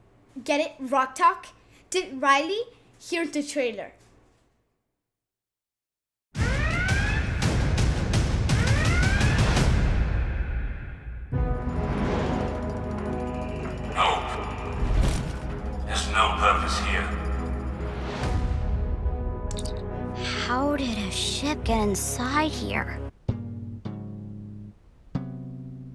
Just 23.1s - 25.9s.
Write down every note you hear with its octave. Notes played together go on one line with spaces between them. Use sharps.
G2 A#2 C#3 A#3
G#2 C#3 F#3
C3 F#3 B3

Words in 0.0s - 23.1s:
get it, Rock Talk? Did Rylee hear the trailer? No purpose here. How did a ship get inside here?